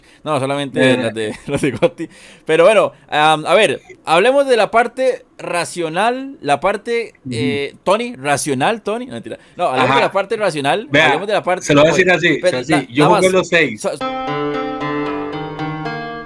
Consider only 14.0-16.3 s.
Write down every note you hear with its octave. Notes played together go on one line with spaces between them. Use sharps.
C4
D3
C4
D3
G2
D#3
D#3
A#3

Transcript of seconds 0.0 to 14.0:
no solamente las de, los de GOTI. Pero bueno, a ver, hablemos de la parte racional, la parte, eh, Tony, racional, Tony, no mentira. No, hablemos de la parte racional, hablemos de la parte... Se lo voy a decir así, así. yo jugué los seis.